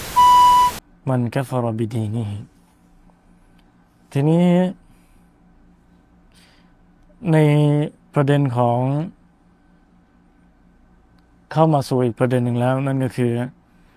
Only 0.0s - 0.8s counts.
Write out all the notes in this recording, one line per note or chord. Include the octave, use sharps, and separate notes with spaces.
B5